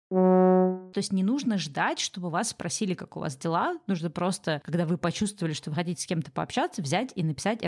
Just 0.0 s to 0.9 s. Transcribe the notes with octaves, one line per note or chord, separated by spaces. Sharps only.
F#3